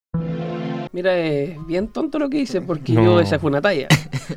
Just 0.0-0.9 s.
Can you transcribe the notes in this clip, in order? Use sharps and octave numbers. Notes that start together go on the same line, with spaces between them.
D3 E3 A3 C4 F4